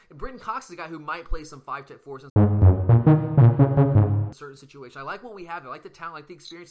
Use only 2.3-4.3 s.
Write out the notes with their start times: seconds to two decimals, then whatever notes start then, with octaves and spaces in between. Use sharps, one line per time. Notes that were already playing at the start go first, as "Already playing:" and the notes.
2.36 G#2
2.62 F#2
2.89 A#2
3.07 D#3
3.38 C#3
3.41 A#2
3.59 C#3
3.77 C#3
3.95 G#2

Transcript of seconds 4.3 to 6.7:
certain situations. I like what we have. I like the talent, I like the experience.